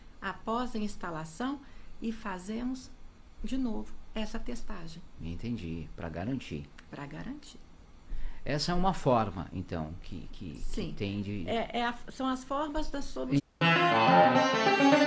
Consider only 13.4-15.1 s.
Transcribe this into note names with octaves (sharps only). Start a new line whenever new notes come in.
E3
F4
A2
F2
B2
C4
A3
G4
C#4
D4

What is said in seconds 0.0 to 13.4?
após a instalação e fazemos de novo essa testagem. Entendi, para garantir. Para garantir. Essa é uma forma, então, que, que, Sim. que tem de. É, é a, são as formas das soluções.